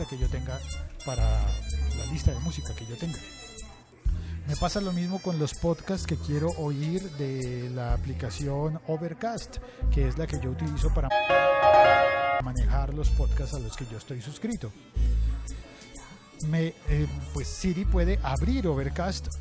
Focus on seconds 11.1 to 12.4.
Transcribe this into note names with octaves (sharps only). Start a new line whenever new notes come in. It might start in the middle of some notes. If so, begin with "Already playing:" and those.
Already playing: D#5 G#5
C#5 F5
D#5 G#5
D#5 G#5
C#5 F5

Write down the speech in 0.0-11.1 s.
que yo tenga para la lista de música que yo tenga. Me pasa lo mismo con los podcasts que quiero oír de la aplicación Overcast, que es la que yo utilizo para